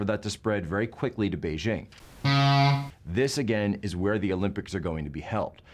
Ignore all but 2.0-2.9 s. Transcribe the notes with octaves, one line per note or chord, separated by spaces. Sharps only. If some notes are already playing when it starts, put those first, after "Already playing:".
C#3